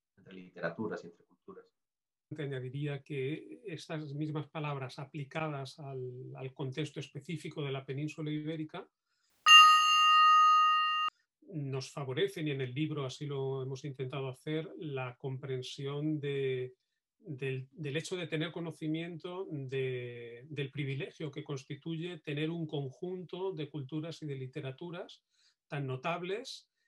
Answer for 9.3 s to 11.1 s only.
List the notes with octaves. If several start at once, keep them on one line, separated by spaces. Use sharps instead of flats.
D#6 A#6 F7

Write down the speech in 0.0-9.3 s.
entre literaturas y entre culturas. Añadiría que estas mismas palabras aplicadas al, al contexto específico de la península ibérica